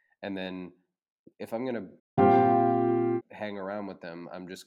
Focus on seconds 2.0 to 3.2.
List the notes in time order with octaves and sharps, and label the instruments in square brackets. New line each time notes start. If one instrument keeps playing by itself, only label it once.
[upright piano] A#2 G3 C4 F4 G4